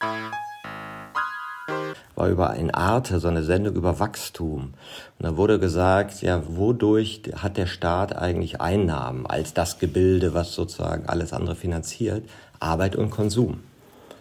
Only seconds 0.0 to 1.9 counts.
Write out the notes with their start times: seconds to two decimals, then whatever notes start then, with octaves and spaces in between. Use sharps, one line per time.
0.01 A2 E5 B5 G#6
0.33 G#5
0.64 G#1
1.15 B5 C6 D#6 F6 F#6 G#6
1.68 D#3 G4 C5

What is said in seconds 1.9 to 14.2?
war über ein Arte, so eine Sendung über Wachstum. Und da wurde gesagt, ja, wodurch hat der Staat eigentlich Einnahmen als das Gebilde, was sozusagen alles andere finanziert? Arbeit und Konsum.